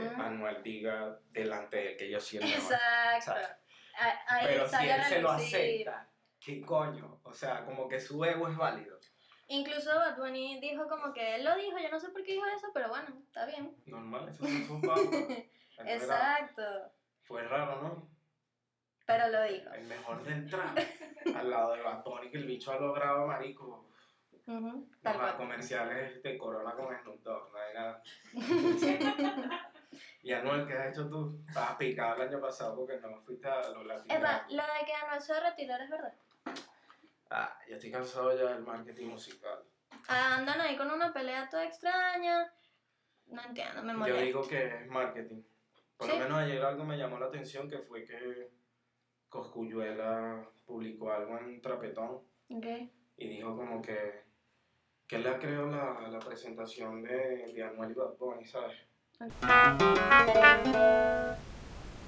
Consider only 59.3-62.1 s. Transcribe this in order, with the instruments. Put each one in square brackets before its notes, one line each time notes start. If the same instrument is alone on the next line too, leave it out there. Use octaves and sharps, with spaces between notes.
[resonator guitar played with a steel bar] B2
[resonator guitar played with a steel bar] A#2 [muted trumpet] B3
[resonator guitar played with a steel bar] C#3
F3 G3
F#3 G#3
[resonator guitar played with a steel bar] B3 [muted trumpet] C#4
[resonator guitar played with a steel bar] A#3
A3
G#3 A#3
[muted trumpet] D4
[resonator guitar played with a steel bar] C4
A3 B3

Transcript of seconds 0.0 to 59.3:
Anuel diga delante de él que yo mejor. Exacto. Pero si él se lo acepta, ¿qué coño? O sea, como que su ego es válido. Incluso Bad Bunny dijo como que él lo dijo, yo no sé por qué dijo eso, pero bueno, está bien. Normal, eso sus pautas. Exacto. Fue raro, ¿no? Pero lo dijo. El mejor del trap. al lado de Bad Bunny, que el bicho ha logrado, marico. Ujú, Tal Los cual. comerciales de Corona con Snoop Dogg, no hay nada. y Anuel, ¿qué has hecho tú? Estabas picado el año pasado porque no fuiste a los latinos. Epa, lo de que Anuel se retirar es verdad. Ah, ya estoy cansado ya del marketing musical. Ah, Andan ahí con una pelea toda extraña. No entiendo, me Yo molesta. digo que es marketing. Por Sí. lo menos ayer algo me llamó la atención que fue que Coscuyuela publicó algo en Trapetón Ok. y dijo como que, que él la creó la, la presentación de, de Anuel y Bad Bunny, ¿sabes? ok.